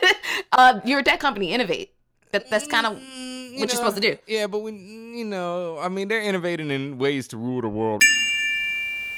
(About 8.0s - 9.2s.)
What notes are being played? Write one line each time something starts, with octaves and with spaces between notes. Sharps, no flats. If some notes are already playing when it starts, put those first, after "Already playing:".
A6 D7 F7